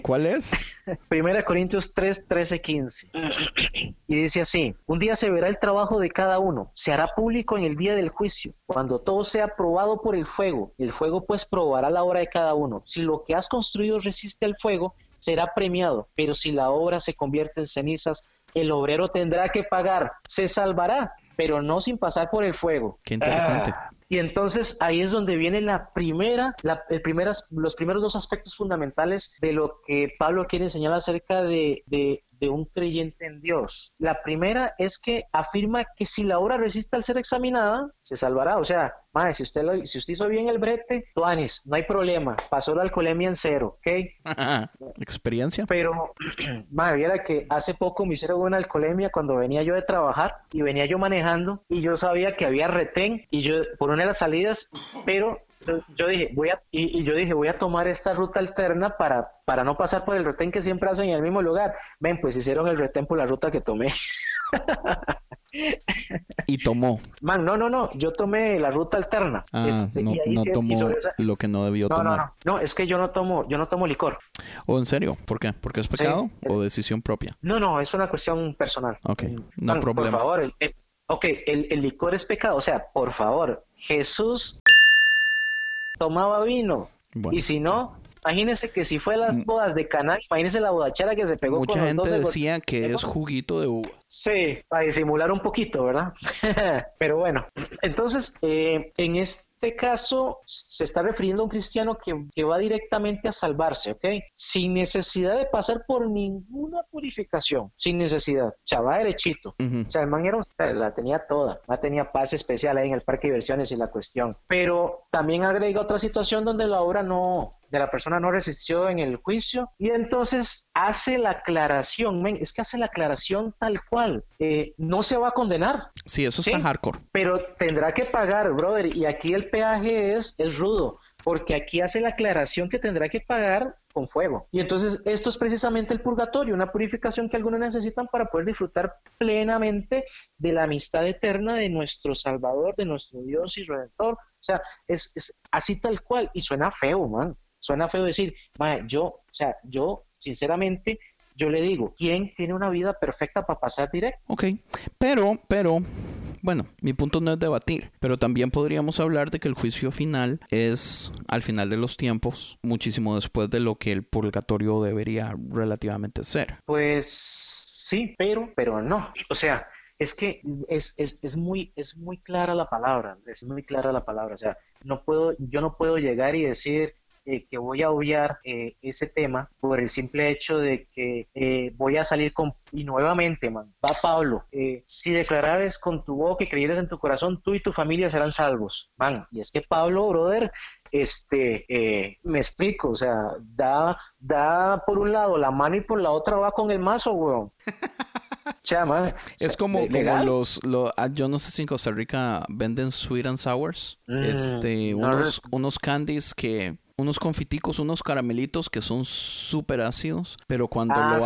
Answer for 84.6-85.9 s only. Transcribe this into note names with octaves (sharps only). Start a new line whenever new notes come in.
A6 F7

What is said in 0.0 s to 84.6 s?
¿Cuál es? Primera de Corintios 3, 13, 15. Y dice así, un día se verá el trabajo de cada uno, se hará público en el día del juicio, cuando todo sea probado por el fuego. El fuego pues probará la obra de cada uno. Si lo que has construido resiste al fuego, será premiado, pero si la obra se convierte en cenizas, el obrero tendrá que pagar, se salvará, pero no sin pasar por el fuego. Qué interesante. Ah, y entonces ahí es donde viene la primera, la, el primeras, los primeros dos aspectos fundamentales de lo que Pablo quiere enseñar acerca de, de, de un creyente en Dios. La primera es que afirma que si la obra resiste al ser examinada, se salvará. O sea, madre, si usted, lo, si usted hizo bien el brete, tuanis, no hay problema, pasó la alcoholemia en cero, ¿ok? ¿Experiencia? Pero, madre, viera que hace poco me hicieron una alcoholemia cuando venía yo de trabajar y venía yo manejando y yo sabía que había retén y yo por una de las salidas, pero yo, yo dije, voy a, y, y yo dije, voy a tomar esta ruta alterna para, para no pasar por el retén que siempre hacen en el mismo lugar. Ven, pues hicieron el retén por la ruta que tomé. Y tomó. Man, no, no, no, yo tomé la ruta alterna. Ah, Este, no, y ahí no sí- tomó esa- lo que no debió No, no, tomar. no, no, es que yo no tomo, yo no tomo licor. ¿O en serio? ¿Por qué? ¿Porque es pecado o decisión propia? No, no, es una cuestión personal. Ok, no man, problema. Por favor, el, el- ok, el, el licor es pecado. O sea, por favor, Jesús